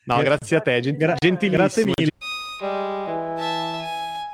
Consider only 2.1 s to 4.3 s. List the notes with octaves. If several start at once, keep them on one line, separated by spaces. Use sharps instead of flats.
D#6
G3 G#3
E3
E5 A5
G#5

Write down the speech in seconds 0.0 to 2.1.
No, Grazie. grazie a te, gen- Gra- gentilissimo, Grazie mille.